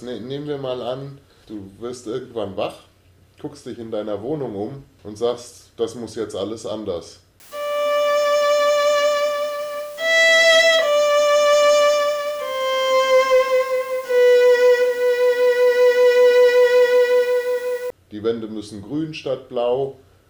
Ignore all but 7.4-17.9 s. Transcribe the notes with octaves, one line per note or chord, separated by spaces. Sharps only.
D5
E5
D5
C5
B4
B4